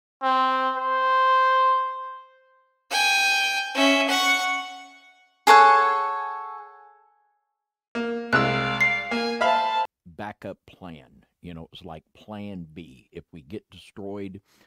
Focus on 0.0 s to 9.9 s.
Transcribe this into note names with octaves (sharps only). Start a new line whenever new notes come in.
C4
C5
G5 G#5
C#4 E5
F#5 C#6
G#4 A4 C#5 F#5
A#3
C2 G#3 D5 F5 E6 F#6
C7
A#3 G#5
C5 E5 F5 A5 B5